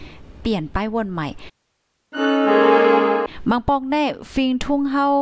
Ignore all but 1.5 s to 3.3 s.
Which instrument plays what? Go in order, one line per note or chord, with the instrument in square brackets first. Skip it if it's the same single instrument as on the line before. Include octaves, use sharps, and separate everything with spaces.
[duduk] C#4 [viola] D#4 A4 [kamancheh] F#6
[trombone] G#3 [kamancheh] A#3 G#4